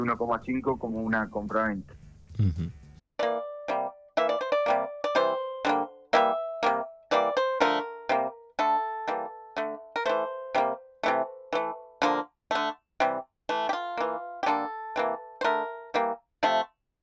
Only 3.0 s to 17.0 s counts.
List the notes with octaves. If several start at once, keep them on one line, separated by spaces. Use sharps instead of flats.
E3 A#3 D5
C3 G3 A#3
E3 A#3 E5
D5
C5
D5
C3 G3 A#3
D5
C3 E3 G3 C5
D3 G3 A#3
E3 G3 A#3 E5
C3 G3 A#3
E3 G3 A#3 D5
C5
D3 F3 A3 A#4
C3 G3 A#3
D3 A3 A4
E3 G3 A#3
D3 A3
A#4
E3 A3 C5
C3 G3 A#3
C3 E3 A3
E3 A3
D3 F3 A#3
D3 A3
C3 E3 G3
E3 A3
G4
F4
E3 A#3
G4
D3 G3 A#3 A4
C3 E3 A#3
C5
D3 A3 A#4
E3 G3 A#3
C3 F3 A3